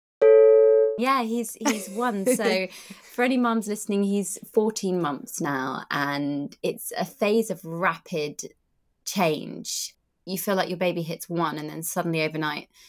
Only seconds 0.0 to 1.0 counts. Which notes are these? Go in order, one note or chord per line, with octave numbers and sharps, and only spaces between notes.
A4 C#5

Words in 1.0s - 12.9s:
Yeah, he's he's one. So for any mums listening, he's 14 months now, and it's a phase of rapid change. You feel like your baby hits one and then suddenly overnight.